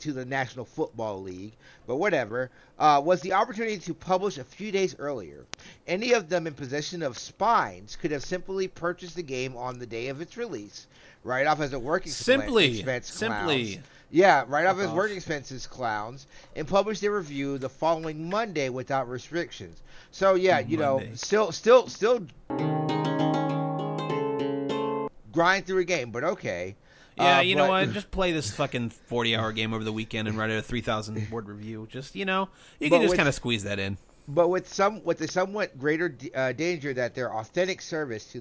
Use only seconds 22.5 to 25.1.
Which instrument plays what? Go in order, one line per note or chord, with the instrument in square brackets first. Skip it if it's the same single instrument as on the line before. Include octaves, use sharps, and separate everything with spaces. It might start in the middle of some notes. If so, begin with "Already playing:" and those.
Already playing: [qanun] C3 A3 C#4 D#4
D#3
G#3 D#4
C#4
D#3 C#4
C#4
D#3
G#3
C5
C#3 A4
C#3
A3 C5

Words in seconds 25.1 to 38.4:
grind through a game, but okay. Yeah, Uh, you know what? Just play this fucking forty-hour game over the weekend and write a three thousand word review. Just you know, you can just kind of squeeze that in. but with some with the somewhat greater d- uh, danger that their authentic service to